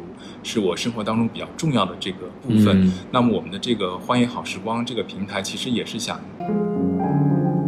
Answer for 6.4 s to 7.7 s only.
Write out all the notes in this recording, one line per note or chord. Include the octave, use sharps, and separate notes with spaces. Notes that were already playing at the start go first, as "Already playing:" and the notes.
Already playing: F3 F5
G#3
F#2
G5
D3 G#5
F3
G5